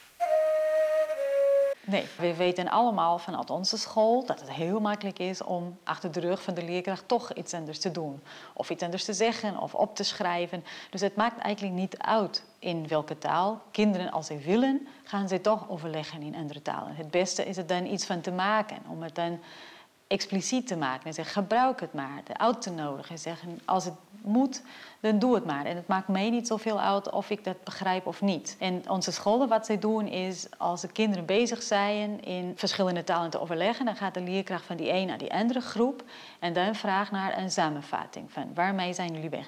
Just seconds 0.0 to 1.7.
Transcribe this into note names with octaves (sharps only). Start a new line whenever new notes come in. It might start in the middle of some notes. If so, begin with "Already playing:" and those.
F5
D#5
D#5
C#5